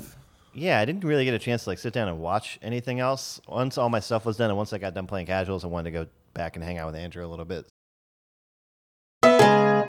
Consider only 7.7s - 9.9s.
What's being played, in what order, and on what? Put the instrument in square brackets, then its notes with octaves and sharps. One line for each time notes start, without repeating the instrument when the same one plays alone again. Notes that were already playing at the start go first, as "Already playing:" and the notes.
[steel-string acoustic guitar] B3 [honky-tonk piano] E5
[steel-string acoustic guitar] C#3 G#3 [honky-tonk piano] G#4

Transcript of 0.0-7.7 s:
if- Yeah, I didn't really get a chance to like sit down and watch anything else. Once all my stuff was done, and once I got done playing casuals, I wanted to go back and hang out with Andrew a little bit.